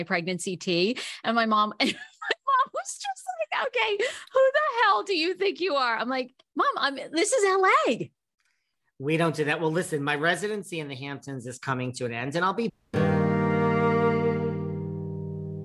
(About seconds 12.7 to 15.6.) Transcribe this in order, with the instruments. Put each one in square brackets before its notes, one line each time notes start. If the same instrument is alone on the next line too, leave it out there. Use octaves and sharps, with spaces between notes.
[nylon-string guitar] G2 D#3 [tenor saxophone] A#3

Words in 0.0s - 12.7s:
pregnancy tea, and my mom, and my mom was just like, "Okay, who the hell do you think you are?" I'm like, "Mom, I'm. This is L.A." We don't do that. Well, listen, my residency in the Hamptons is coming to an end, and I'll be